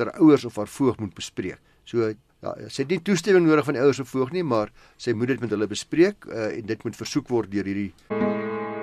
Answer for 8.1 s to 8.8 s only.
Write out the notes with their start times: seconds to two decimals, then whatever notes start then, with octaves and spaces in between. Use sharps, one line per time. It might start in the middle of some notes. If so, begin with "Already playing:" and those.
Already playing: A2 G#3
8.21 G#3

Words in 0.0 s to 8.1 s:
haar ouers of haar voog moet bespreek. So ja, sy het nie toestemming nodig van die ouers of voog nie, maar sy moet dit met hulle bespreek uh, en dit moet versoek word deur hierdie